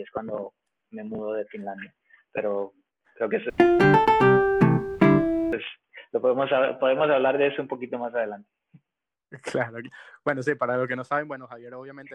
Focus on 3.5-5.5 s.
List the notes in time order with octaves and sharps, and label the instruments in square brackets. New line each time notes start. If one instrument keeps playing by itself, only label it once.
[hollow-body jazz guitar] F4
D3 G3 G4
A4
A4
C3 G3 G4
C3 E3 A3
D3 G3 E4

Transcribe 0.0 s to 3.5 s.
es cuando me mudo de Finlandia. Pero creo que eso